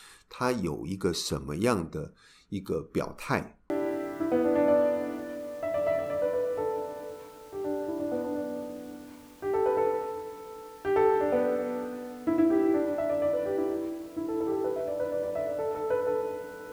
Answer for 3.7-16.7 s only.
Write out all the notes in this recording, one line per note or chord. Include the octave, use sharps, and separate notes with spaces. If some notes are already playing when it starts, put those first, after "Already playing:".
Already playing: D4 E4 G4
E4
B3
D4
D4
D5
E5
D5
E5
D5
D5
B4
B4
A4
G4
D4
E4
D4
B3
D4
D4
G4
A4
B4
A4
G4
A4
D4
B3
E4
E4
G4
D4
D4
E5
D5
D5
B4
G4
E4
E4
A4
A4
G4
A4
B4
E5
D5
B4
D5
D5
E5
D5
A4
A4
B4
A4